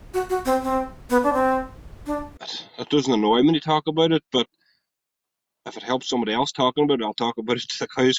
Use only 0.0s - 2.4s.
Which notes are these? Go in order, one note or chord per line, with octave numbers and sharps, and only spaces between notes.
F#4
F#4
C4
C4
B3
D4
C4
D4